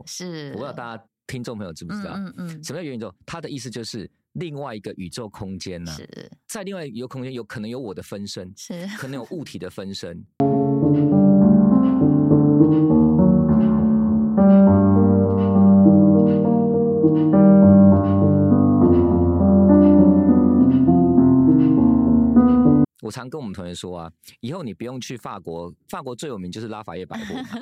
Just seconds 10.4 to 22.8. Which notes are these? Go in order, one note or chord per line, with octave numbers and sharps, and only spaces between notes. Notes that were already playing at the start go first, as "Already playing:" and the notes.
Already playing: C#3 A3
C#3
D3
G3
D2
C4
D3
D3
D#3
D#2
F#3
D2
D2
D2
G3
G2
A#3
G3
G3
D#3
A#3
A#3
A#3
D#3
G3
G2
G2
D3
B3
F2
F2
G3
D4
F#3
B3
C3
F3
C3
D#3
D#2
D#2
B3
D3